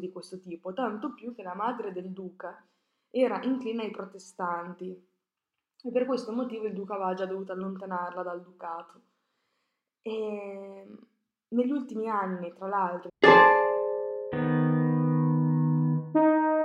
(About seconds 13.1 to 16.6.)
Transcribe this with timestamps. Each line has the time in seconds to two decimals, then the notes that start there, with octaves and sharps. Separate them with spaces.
13.24 G#4 C5 D5 A5 A6
14.33 D#3 B3
16.14 D#4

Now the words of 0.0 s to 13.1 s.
di questo tipo, tanto più che la madre del duca era inclina ai protestanti e per questo motivo il duca aveva già dovuto allontanarla dal ducato. E ehm, negli ultimi anni, tra l'altro,